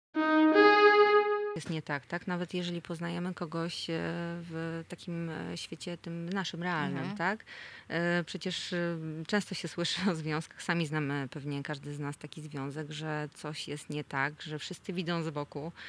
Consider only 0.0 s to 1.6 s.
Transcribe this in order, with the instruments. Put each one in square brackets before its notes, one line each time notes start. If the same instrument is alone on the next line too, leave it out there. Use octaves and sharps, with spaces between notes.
[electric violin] D#4
G#4